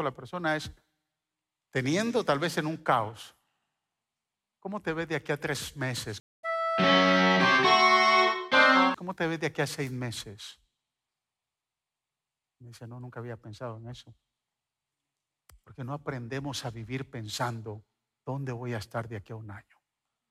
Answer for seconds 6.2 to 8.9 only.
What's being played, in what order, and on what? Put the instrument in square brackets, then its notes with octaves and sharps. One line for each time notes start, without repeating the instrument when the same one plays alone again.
[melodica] E5
[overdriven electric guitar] F#2 C#4
[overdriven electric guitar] G4 C5 [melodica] C#5 D6
[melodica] A3 C6 C#6 [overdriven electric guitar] F#4
[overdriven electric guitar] C4 [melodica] D4 C5 D#5
[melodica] F#3 C#5